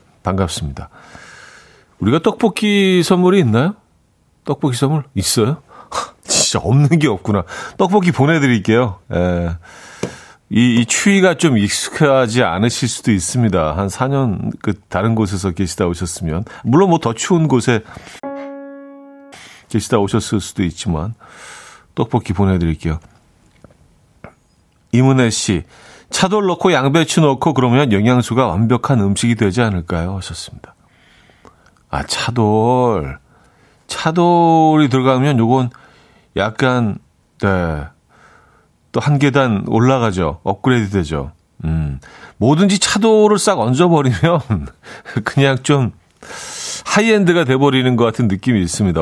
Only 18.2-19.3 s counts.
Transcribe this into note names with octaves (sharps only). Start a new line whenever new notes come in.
C#4